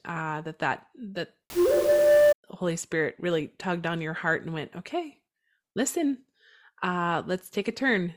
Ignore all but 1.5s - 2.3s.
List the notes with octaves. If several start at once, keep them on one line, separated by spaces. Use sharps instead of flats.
F4
C5
D5
D5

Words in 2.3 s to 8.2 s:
Holy Spirit really tugged on your heart and went, okay, listen, uh, let's take a turn.